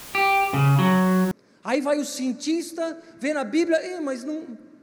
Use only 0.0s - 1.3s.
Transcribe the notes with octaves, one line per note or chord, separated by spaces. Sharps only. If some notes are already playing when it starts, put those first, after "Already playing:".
G4
C#3
F#3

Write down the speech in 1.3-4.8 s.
Aí vai o cientista, vê na Bíblia, mas não,